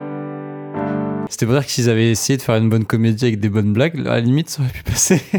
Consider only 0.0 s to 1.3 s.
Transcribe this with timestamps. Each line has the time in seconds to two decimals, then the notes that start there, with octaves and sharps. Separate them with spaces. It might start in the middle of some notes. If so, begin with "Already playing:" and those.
Already playing: D3 G3 B3 D4 G4
0.74 G2 D3 A3 D4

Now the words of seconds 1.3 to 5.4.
C'était pour dire que s'ils avaient essayé de faire une bonne comédie avec des bonnes blagues, à la limite, ça aurait pu passer.